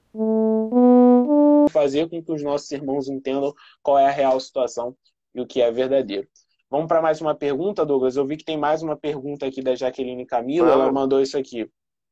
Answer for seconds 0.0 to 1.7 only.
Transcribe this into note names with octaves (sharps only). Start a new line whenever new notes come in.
A3
B3
D4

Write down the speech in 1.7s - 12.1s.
fazer com que os nossos irmãos entendam qual é a real situação e o que é verdadeiro. Vamos para mais uma pergunta, Douglas. Eu vi que tem mais uma pergunta aqui da Jaqueline Camila, ela mandou isso aqui.